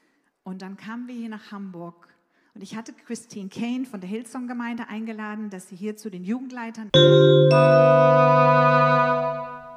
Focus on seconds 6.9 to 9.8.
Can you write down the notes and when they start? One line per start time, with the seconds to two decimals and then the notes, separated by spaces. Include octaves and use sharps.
6.94 D3 F4 G4 C5
7.51 B3 E5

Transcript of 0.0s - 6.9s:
Und dann kamen wir hier nach Hamburg und ich hatte Christine Kane von der Hillsong-Gemeinde eingeladen, dass sie hier zu den Jugendleitern